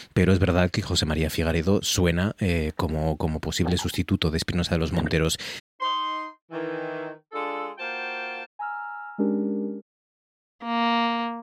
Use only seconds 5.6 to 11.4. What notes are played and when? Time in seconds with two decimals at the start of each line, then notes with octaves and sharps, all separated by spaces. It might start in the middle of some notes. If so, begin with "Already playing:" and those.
5.81 D#4 C6
6.51 D#3 E3
7.32 G#3 D4 F4 A4
7.78 A#3 F4 F#4 C5 G5 A5
8.59 G#5 A#5 E6 F6
9.18 G#3 C#4 D4 G4 A#4
10.64 A#3